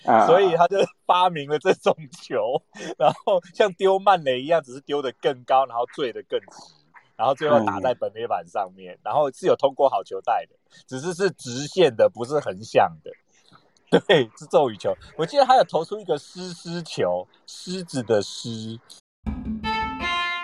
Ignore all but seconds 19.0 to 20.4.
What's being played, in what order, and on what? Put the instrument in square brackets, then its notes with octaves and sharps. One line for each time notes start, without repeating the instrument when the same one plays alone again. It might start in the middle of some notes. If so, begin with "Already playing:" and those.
[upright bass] B3
A3
[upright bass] B3 [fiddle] A4
[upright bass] C4
[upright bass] B3 [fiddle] F4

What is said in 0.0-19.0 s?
所以他就发明了这种球，然后像丢慢雷一样，只是丢得更高，然后坠得更直，然后最后打在本垒板上面，然后是有通过好球带的，只是是直线的，不是横向的。对，是咒语球。我记得他有投出一个狮狮球，狮子的狮，